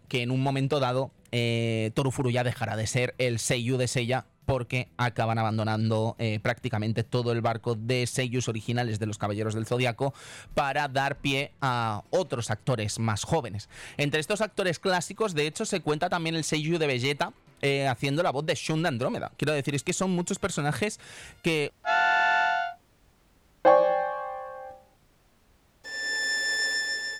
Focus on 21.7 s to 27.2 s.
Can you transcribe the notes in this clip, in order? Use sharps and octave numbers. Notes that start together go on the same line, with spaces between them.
F5 F#5 A5
C5 D5 G5 G#5 C#6
A6